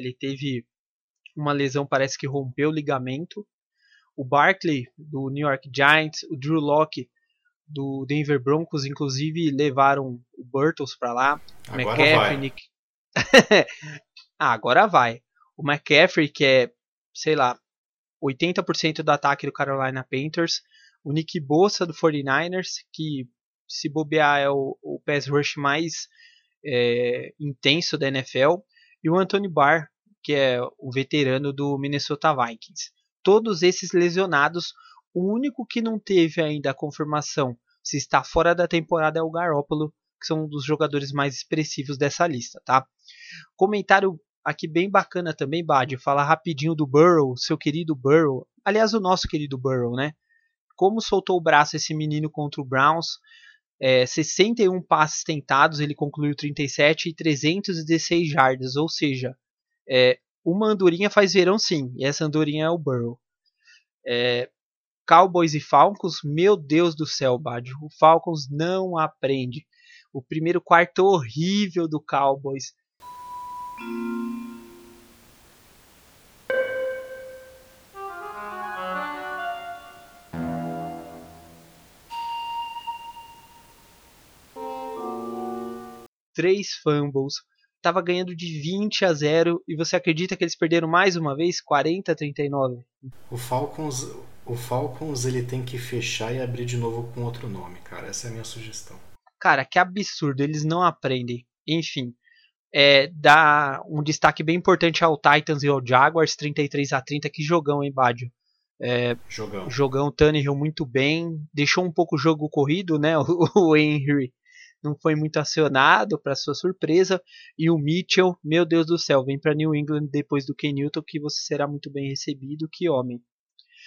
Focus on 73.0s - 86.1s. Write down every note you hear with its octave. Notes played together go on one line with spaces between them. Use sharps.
B5
A#3 C4 F4
C5
G4
F4
G#4
G#3
F#4
G#5
F#3
D4
F#4
F5
E2 B3 D4 F5
A#5
C4 A4 A#5
A#2 F#4 F#5 D6